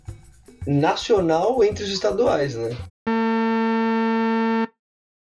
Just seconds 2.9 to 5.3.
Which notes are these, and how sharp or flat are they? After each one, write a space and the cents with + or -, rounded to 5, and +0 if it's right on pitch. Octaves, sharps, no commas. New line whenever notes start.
A3 +45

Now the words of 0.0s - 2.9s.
nacional entre os estaduais, né?